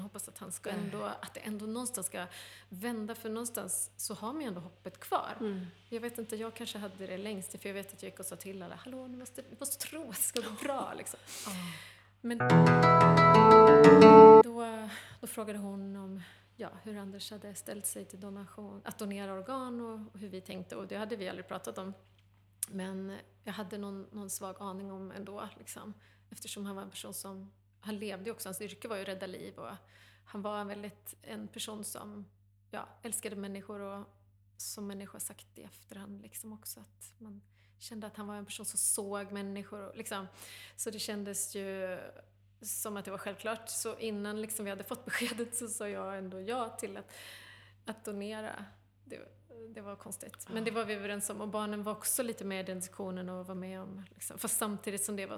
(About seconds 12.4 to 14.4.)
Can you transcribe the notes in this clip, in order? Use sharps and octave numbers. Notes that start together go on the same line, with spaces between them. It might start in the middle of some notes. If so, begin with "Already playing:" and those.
Already playing: B2
E2
B2
E4
E2
E4
A3
E4
D3
F#2
A3